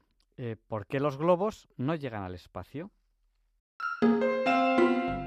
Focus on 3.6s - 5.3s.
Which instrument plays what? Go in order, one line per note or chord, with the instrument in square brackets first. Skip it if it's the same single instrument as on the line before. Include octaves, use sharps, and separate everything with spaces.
[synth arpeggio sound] E6 F6
A#3 G#4
[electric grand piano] C5
C4 F5 E7
[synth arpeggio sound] B3 F4 B6
G1